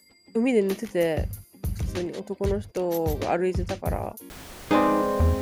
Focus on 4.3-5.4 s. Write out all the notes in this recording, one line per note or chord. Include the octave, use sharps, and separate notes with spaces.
G#3 C4 D#4 G#4 B4 D5
E2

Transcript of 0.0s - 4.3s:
海で寝てて、普通に男の人が歩いてたから、